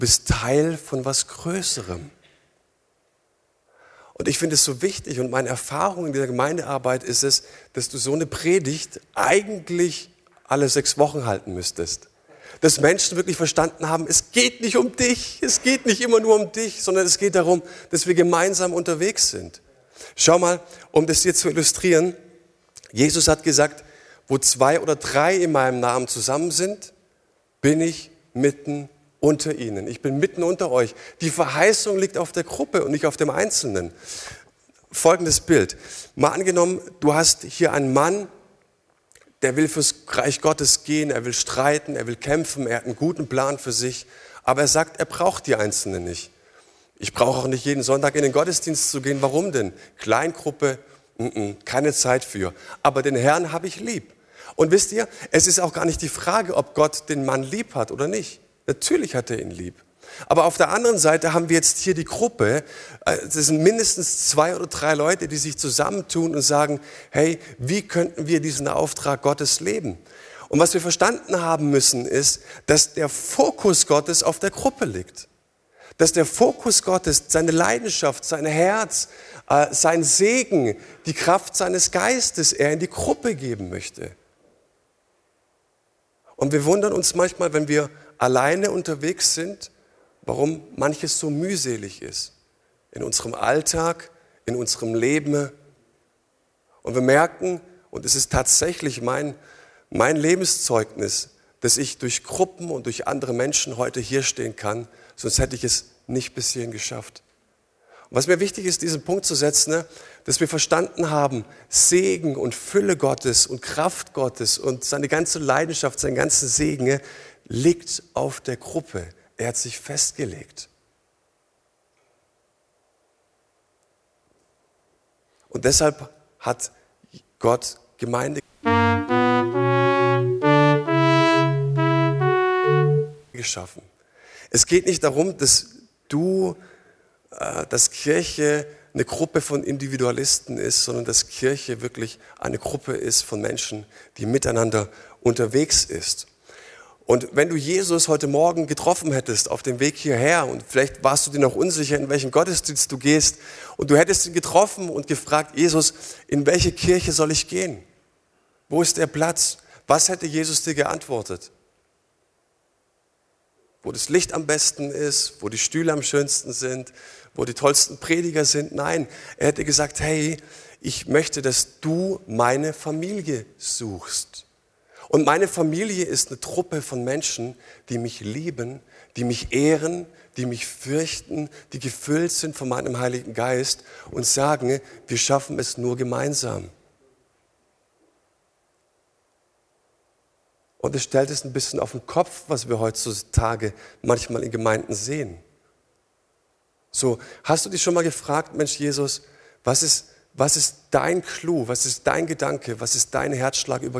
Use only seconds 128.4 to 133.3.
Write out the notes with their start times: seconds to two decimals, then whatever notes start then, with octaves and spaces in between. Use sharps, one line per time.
128.66 G2 A#3
129.09 A#2 B3
129.54 B2 C#4
129.98 B2
130.43 D3 D4
130.87 C#3 E4
131.33 C#3
131.77 E4
132.21 F#4
132.65 D3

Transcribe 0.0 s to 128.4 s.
bist Teil von was Größerem. Und ich finde es so wichtig und meine Erfahrung in der Gemeindearbeit ist es, dass du so eine Predigt eigentlich alle sechs Wochen halten müsstest. Dass Menschen wirklich verstanden haben, es geht nicht um dich, es geht nicht immer nur um dich, sondern es geht darum, dass wir gemeinsam unterwegs sind. Schau mal, um das hier zu illustrieren, Jesus hat gesagt, wo zwei oder drei in meinem Namen zusammen sind, bin ich mitten unter ihnen. Ich bin mitten unter euch. Die Verheißung liegt auf der Gruppe und nicht auf dem Einzelnen. Folgendes Bild. Mal angenommen, du hast hier einen Mann, der will fürs Reich Gottes gehen, er will streiten, er will kämpfen, er hat einen guten Plan für sich, aber er sagt, er braucht die Einzelnen nicht. Ich brauche auch nicht jeden Sonntag in den Gottesdienst zu gehen. Warum denn? Kleingruppe, keine Zeit für. Aber den Herrn habe ich lieb. Und wisst ihr, es ist auch gar nicht die Frage, ob Gott den Mann lieb hat oder nicht. Natürlich hat er ihn lieb. Aber auf der anderen Seite haben wir jetzt hier die Gruppe, äh, es sind mindestens zwei oder drei Leute, die sich zusammentun und sagen, hey, wie könnten wir diesen Auftrag Gottes leben? Und was wir verstanden haben müssen, ist, dass der Fokus Gottes auf der Gruppe liegt. Dass der Fokus Gottes, seine Leidenschaft, sein Herz, äh, sein Segen, die Kraft seines Geistes er in die Gruppe geben möchte. Und wir wundern uns manchmal, wenn wir alleine unterwegs sind, warum manches so mühselig ist. In unserem Alltag, in unserem Leben. Und wir merken, und es ist tatsächlich mein, mein Lebenszeugnis, dass ich durch Gruppen und durch andere Menschen heute hier stehen kann, sonst hätte ich es nicht bis hierhin geschafft. Und was mir wichtig ist, diesen Punkt zu setzen, ne, dass wir verstanden haben, Segen und Fülle Gottes und Kraft Gottes und seine ganze Leidenschaft, sein ganzer Segen ne, liegt auf der Gruppe. Er hat sich festgelegt. Und deshalb hat Gott Gemeinde